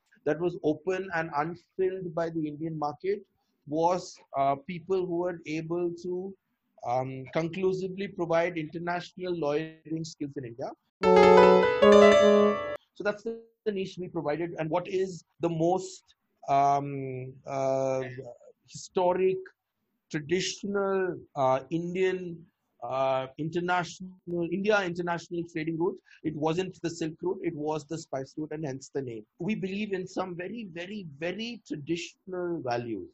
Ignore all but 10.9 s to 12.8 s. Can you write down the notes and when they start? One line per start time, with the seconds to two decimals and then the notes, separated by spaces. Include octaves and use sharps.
11.03 F#3 A4
11.16 G#4
11.23 A4
11.37 B4
11.43 A4
11.63 B4
11.82 G#3 C#5
11.92 D5
12.02 E5
12.12 D5
12.21 G#3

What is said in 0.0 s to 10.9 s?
That was open and unfilled by the Indian market was uh, people who were able to um, conclusively provide international lawyering skills in India.